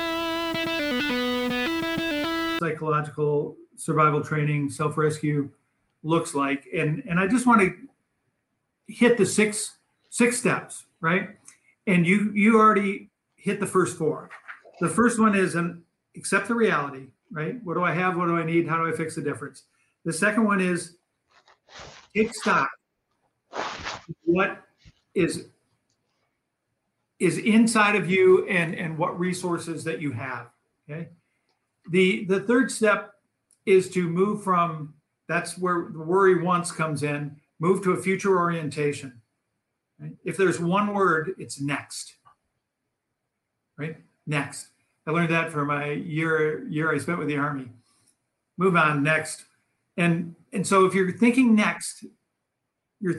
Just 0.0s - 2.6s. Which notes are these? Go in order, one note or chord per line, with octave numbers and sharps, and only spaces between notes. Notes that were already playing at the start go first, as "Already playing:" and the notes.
Already playing: E4
E4
E4
D4
B3
D4
B3
B3
E4
E4
E4
D4
E4